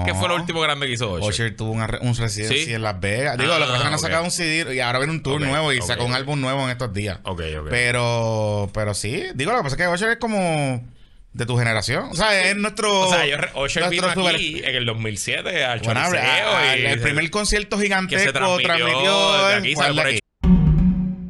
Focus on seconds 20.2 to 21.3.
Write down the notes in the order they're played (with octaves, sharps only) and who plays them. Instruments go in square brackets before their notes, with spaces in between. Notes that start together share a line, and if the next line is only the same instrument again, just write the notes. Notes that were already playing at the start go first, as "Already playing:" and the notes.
[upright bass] F#3
D#3
F4
F#3